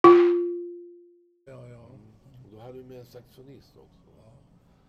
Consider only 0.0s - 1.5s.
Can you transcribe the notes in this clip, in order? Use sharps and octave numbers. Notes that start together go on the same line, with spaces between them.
F4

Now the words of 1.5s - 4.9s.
Ja, ja, ja. Och då hade vi med en saxofonist också. ja.